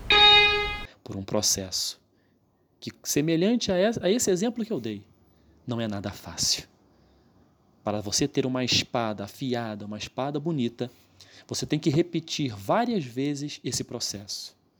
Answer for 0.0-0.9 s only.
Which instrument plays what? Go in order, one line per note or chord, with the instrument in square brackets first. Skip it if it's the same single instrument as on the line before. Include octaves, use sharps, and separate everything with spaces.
[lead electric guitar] G#4